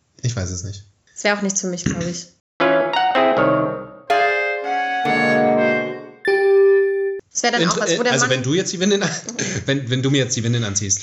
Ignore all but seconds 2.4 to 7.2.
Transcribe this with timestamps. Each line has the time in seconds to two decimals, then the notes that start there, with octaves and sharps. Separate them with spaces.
2.60 E3 C#4 F4 B4 F5
2.93 F#5 A#5
3.15 C4 E4 G#4
3.37 C2 D#3 C#5
4.10 G#4 C5 D5 F5
4.64 C#4 F#5
5.05 B2 D3 G#3 A#3 C#5
5.57 F#4 C5
6.25 G4 A6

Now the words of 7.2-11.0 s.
Das wäre dann auch was, wo der also Mann. wenn du jetzt die Windeln, wenn, wenn du mir jetzt die Windeln anziehst.